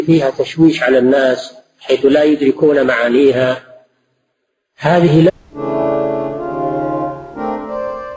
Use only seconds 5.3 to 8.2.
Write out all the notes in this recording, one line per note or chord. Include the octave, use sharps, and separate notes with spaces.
C#3 E3 A3 D4
D#2 C#3 F4
A3 C4 D4 A#4
C5 D5